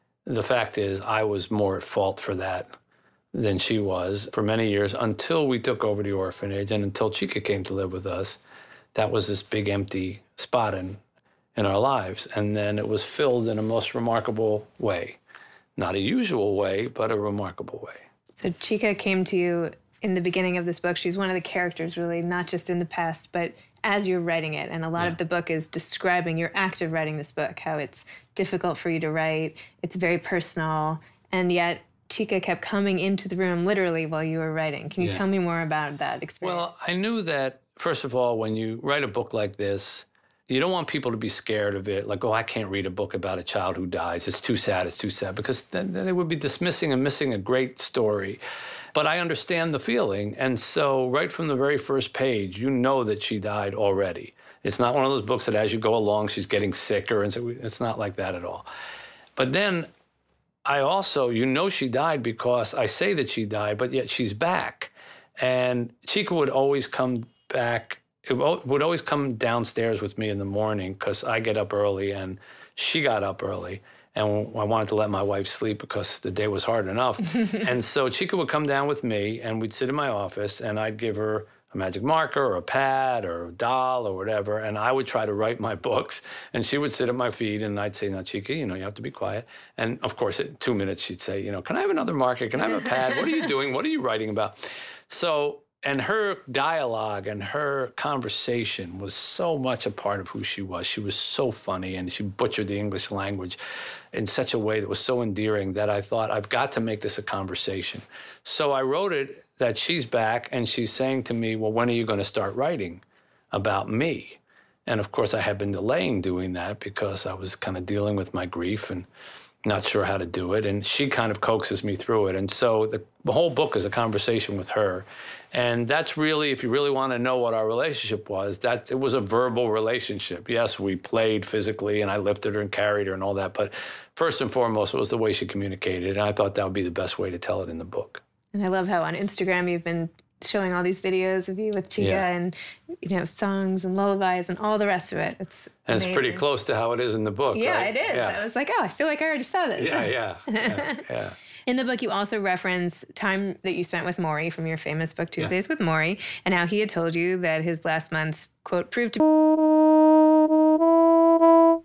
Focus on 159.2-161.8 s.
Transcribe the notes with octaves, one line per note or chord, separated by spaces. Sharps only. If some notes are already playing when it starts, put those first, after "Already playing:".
Already playing: D#4
D#4
D#4
E4
E4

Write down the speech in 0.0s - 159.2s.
the fact is, I was more at fault for that than she was for many years until we took over the orphanage and until Chika came to live with us. That was this big empty spot in, in our lives. And then it was filled in a most remarkable way. Not a usual way, but a remarkable way. So Chika came to you in the beginning of this book. She's one of the characters, really, not just in the past, but as you're writing it. And a lot of the book is describing your act of writing this book, how it's difficult for you to write, it's very personal, and yet Chika kept coming into the room literally while you were writing. Can you Yeah. tell me more about that experience? Well, I knew that, first of all, when you write a book like this, you don't want people to be scared of it. Like, oh, I can't read a book about a child who dies. It's too sad. It's too sad. Because then, then they would be dismissing and missing a great story. But I understand the feeling. And so, right from the very first page, you know that she died already. It's not one of those books that as you go along, she's getting sicker. And so it's not like that at all. But then I also, you know, she died because I say that she died, but yet she's back. And Chika would always come back, it would always come downstairs with me in the morning because I get up early and she got up early. And I wanted to let my wife sleep because the day was hard enough. and so Chika would come down with me and we'd sit in my office and I'd give her a magic marker or a pad or a doll or whatever. And I would try to write my books. And she would sit at my feet and I'd say, Now, Chika, you know, you have to be quiet. And of course, at two minutes, she'd say, You know, can I have another marker? Can I have a pad? What are you doing? What are you writing about? So and her dialogue and her conversation was so much a part of who she was. She was so funny and she butchered the English language in such a way that was so endearing that I thought, I've got to make this a conversation. So I wrote it that she's back and she's saying to me, Well, when are you going to start writing about me? And of course, I had been delaying doing that because I was kind of dealing with my grief and not sure how to do it. And she kind of coaxes me through it. And so the, the whole book is a conversation with her. And that's really, if you really want to know what our relationship was, that it was a verbal relationship. Yes, we played physically and I lifted her and carried her and all that. But first and foremost, it was the way she communicated. And I thought that would be the best way to tell it in the book. And I love how on Instagram you've been showing all these videos of you with Chika yeah. and you know songs and lullabies and all the rest of it. It's and amazing. it's pretty close to how it is in the book. Yeah, right? it is. Yeah. I was like, oh, I feel like I already saw this. Yeah, yeah, yeah. yeah. In the book, you also reference time that you spent with Morrie from your famous book Tuesdays yeah. with Morrie, and how he had told you that his last months quote proved to